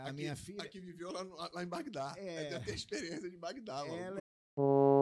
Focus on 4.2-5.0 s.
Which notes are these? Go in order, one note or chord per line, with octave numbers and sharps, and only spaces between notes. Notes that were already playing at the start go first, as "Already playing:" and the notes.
C#3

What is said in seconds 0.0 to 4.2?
aqui- minha filha- Aqui viveu lá, lá em Bagdá. É. Deve ter experiência de Bagdá. Ela